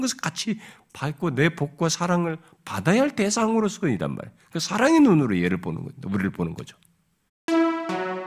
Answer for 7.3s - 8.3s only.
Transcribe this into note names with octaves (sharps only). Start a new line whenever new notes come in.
E4
F#3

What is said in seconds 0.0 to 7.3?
것을 같이 받고 내 복과 사랑을 받아야 할 대상으로서이단 말이에요. 그 사랑의 눈으로 얘를 보는 거죠. 우리를 보는 거죠.